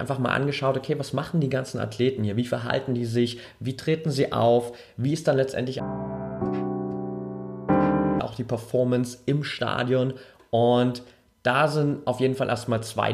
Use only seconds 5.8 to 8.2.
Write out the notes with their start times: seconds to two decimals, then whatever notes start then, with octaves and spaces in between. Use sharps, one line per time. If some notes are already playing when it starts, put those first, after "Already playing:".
Already playing: D2 C3 G3 C4
6.41 C3 G3 D4 F#4
7.69 D#2 D3 G3 C4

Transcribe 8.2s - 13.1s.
auch die Performance im Stadion? Und da sind auf jeden Fall erstmal zwei